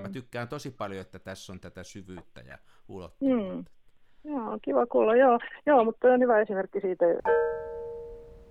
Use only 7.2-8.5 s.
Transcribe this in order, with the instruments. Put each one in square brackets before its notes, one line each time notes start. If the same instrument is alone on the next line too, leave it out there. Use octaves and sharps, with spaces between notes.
[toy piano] A#4 C#5 D#5 A5